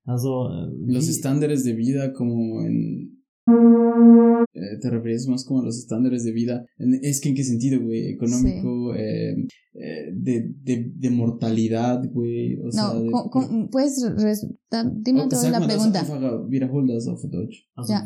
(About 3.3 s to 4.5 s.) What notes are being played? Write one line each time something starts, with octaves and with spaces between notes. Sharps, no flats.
A#3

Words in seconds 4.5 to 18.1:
eh, ¿Te refieres más como a los estándares de vida? Es que en qué sentido, güey? Económico, eh, eh, de, de, de mortalidad, güey. O sea, No, de, ¿cómo- cómo- ¿puedes dime Oh, otra vez la pregunta? einfach, wiederhol das auf Deutsch. Also Ja.